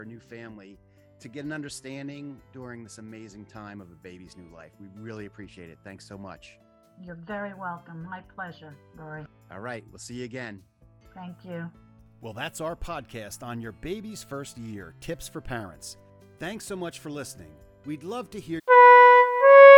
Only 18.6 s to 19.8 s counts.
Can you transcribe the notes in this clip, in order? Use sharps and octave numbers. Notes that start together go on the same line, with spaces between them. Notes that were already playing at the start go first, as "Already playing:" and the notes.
B4
C#5